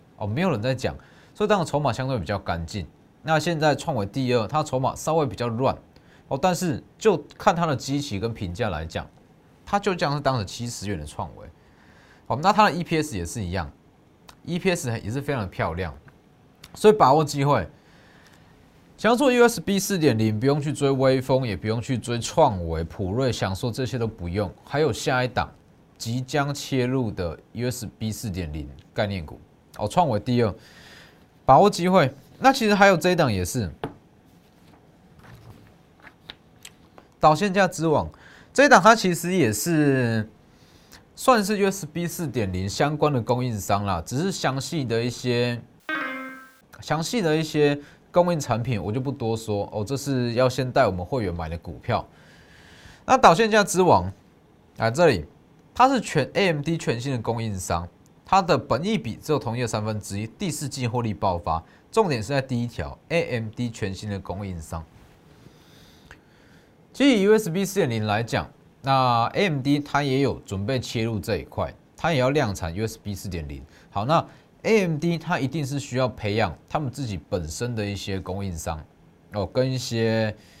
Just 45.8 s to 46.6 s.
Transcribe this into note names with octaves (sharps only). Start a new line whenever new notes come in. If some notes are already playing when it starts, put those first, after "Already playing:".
D#4
C#4
C4